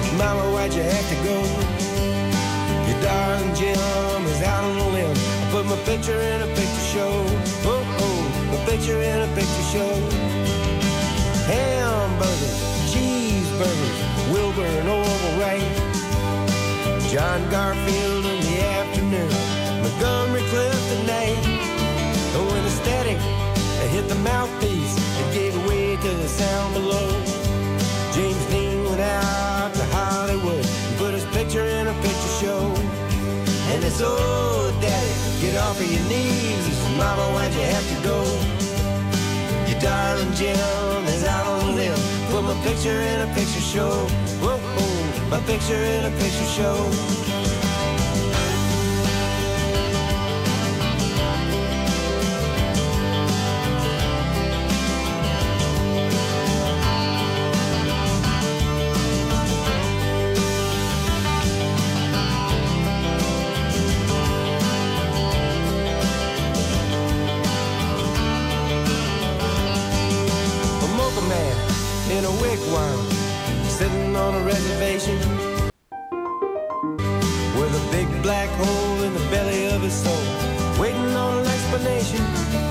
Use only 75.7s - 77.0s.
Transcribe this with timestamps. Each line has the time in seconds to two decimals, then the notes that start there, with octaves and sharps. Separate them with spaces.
75.92 G5
76.12 F4
76.25 C6
76.42 G4
76.55 D#5
76.70 C6
76.83 D#3